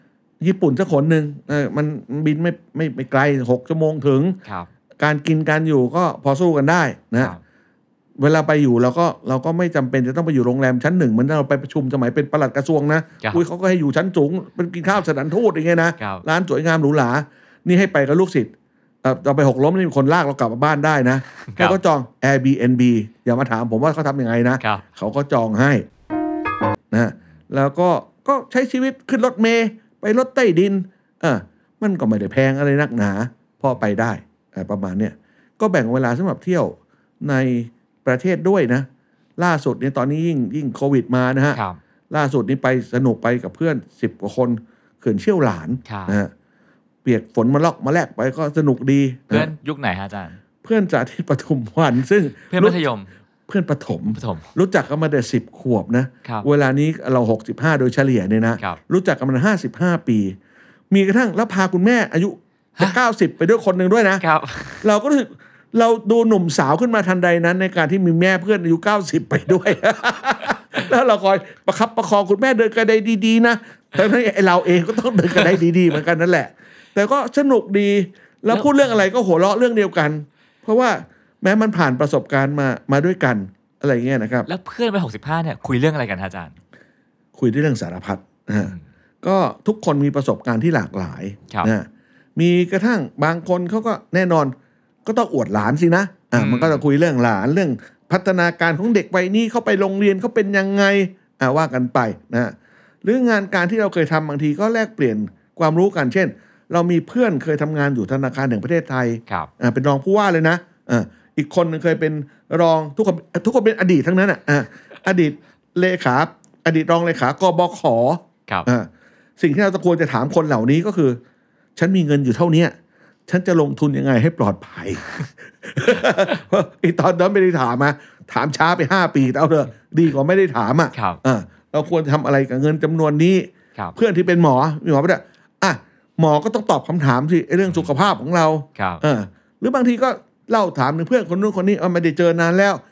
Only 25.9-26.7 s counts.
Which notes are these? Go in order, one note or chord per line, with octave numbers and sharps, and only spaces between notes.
D#4 F4
D6 D#6 G#6 C7 D#7
G#2 B4 C#5 A5 C6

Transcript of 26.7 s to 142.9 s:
นะแล้วก็ก็ใช้ชีวิตขึ้นรถเมย์ไปรถใต้ดินเออมันก็ไม่ได้แพงอะไรนักหนาพอไปได้เอ่อประมาณเนี้ยก็แบ่งเวลาสำหรับเที่ยวในประเทศด้วยนะล่าสุดเนี่ยตอนนี้ยิ่งยิ่งโควิดมานะฮะครับล่าสุดนี้ไปสนุกไปกับเพื่อนสิบกว่าคนเขื่อนเชี่ยวหลานครับนะฮะเปียกฝนมาลอกมาแลกไปก็สนุกดีเพื่อนนะยุคไหนฮะอาจารย์เพื่อนจากที่ปทุมวัน ซึ่งเพื่อนมัธยมเพื่อนปฐมประถมรู้จักกันมาแต่สิบขวบนะครับเวลานี้เราหกสิบห้าโดยเฉลี่ยเนี่ยนะครับรู้จักกันมาห้าสิบห้าปีมีกระทั่งแล้วพาคุณแม่อายุจะเก้าสิบไปด้วยคนหนึ่งด้วยนะ ครับเราก็รู้สึกเราดูหนุ่มสาวขึ้นมาทันใดนั้น ในการที่มีแม่เพื่อนอายุเก้าสิบไปด้วยแล้วเราคอยประคับประคองคุณแม่เดินกระไดดีๆนะแต่ทั้งไอ้เราเองก็ต้องเดินกระไดดีๆเหมือนกันนั่นแหละแต่ก็สนุกดีแล้วพูดเรื่องอะไรก็หัวเราะเรื่องเดียวกันเพราะว่าแม้มันผ่านประสบการณ์มามาด้วยกันอะไรเงี้ยนะครับ แล้วเพื่อนไปหกสิบห้าเนี่ยคุยเรื่องอะไรกันฮะอาจารย์คุยได้เรื่องสารพัดนะฮะก็ทุกคนมีประสบการณ์ที่หลากหลายครับนะมีกระทั่งบางคนเขาก็แน่นอนก็ต้องอวดหลานสินะอะอืมมันก็จะคุยเรื่องหลานเรื่องพัฒนาการของเด็กวัยนี้เขาไปโรงเรียนเขาเป็นยังไงอะว่ากันไปนะฮะหรืองานการที่เราเคยทำบางทีก็แลกเปลี่ยนความรู้กันเช่นเรามีเพื่อนเคยทำงานอยู่ธนาคารแห่งประเทศไทยครับอ่าเป็นรองผู้ว่าเลยนะอ่าอีกคนหนึงเคยเป็นรองทุกคนทุกคนเป็นอดีตทั้งนั้นอะอ่าอดีตเลขาอดีตรองเลขากบขครับอ่าสิ่งที่เราจะควรจะถามคนเหล่านี้ก็คือฉันมีเงินอยู่เท่าเนี้ยฉันจะลงทุนยังไงให้ปลอดภัยเพราะไอีตอนนั้นไม่ได้ถามมาถามช้าไปห้าปีแต่เอาเถอะดีกว่าไม่ได้ถามอะครับอ่าเราควรจะทำอะไรกับเงินจำนวนนี้ครับเพื่อนที่เป็นหมอมีหมอไปด้วยอะหมอก็ต้องตอบคำถามสิไอ้เรื่องสุขภาพของเราครับเออหรือบางทีก็เล่าถามถึงเพื่อนคนนู้นคนนี้เอาไม่ได้เจอนานแล้ว